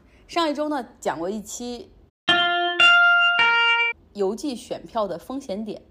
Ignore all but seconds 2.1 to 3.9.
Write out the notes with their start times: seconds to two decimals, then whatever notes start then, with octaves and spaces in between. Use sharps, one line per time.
2.29 F4
2.80 F5
3.39 A#4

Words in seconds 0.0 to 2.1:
上一周呢讲过一期